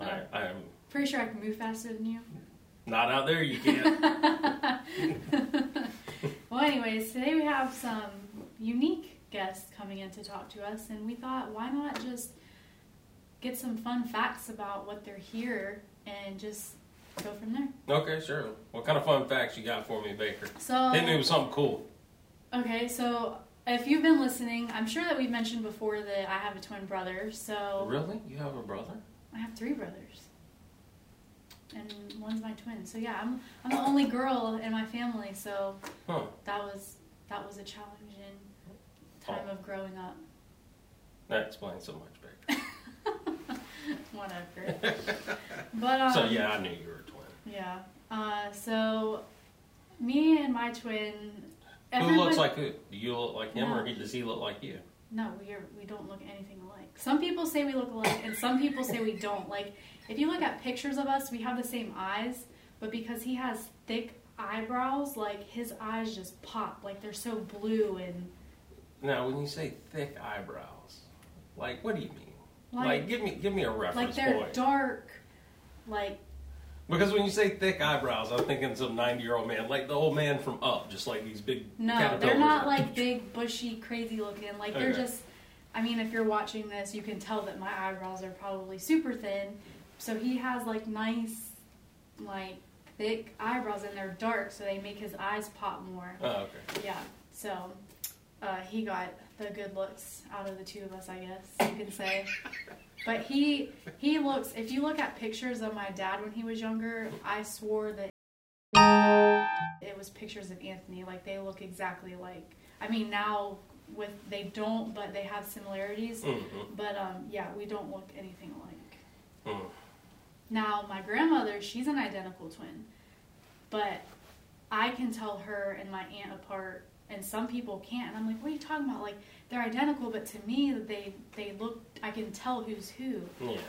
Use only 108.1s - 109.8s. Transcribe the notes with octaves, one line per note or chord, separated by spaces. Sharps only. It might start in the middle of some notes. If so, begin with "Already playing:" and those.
G#3 G5 A5 A#5 D#6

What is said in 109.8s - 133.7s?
it was pictures of Anthony. Like they look exactly like. I mean now with they don't, but they have similarities. Mm-hmm. But um, yeah, we don't look anything alike. Mm. Now, my grandmother, she's an identical twin, but I can tell her and my aunt apart, and some people can't. And I'm like, what are you talking about? Like they're identical, but to me, they they look. I can tell who's who. Yeah.